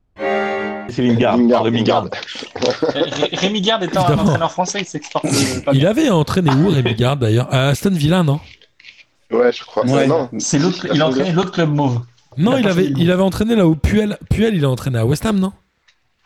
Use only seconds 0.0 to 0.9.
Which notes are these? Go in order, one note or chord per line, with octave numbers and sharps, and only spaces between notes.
G#3 D#4 G4 A4 C#5 F5